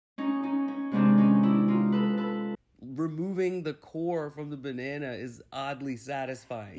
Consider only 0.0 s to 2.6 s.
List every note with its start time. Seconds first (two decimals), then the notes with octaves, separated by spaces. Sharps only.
0.18 C#4 D#4
0.43 C#4 D#4
0.68 C#4
0.92 C3 D#3 G#3 B3 C4 D4
1.18 C#4 D#4
1.43 D4 E4
1.68 D#4 F4
1.92 A4 B4
2.18 A4 B4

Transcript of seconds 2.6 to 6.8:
removing the core from the banana is oddly satisfying.